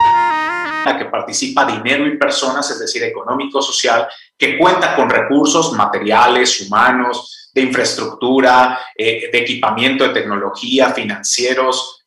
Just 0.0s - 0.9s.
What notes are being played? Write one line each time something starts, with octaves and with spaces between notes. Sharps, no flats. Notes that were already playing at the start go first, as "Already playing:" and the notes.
Already playing: A#5
F4
D#4
F4
D4
D#4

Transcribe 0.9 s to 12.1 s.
la que participa dinero y personas, es decir, económico, social, que cuenta con recursos materiales, humanos, de infraestructura, eh, de equipamiento, de tecnología, financieros,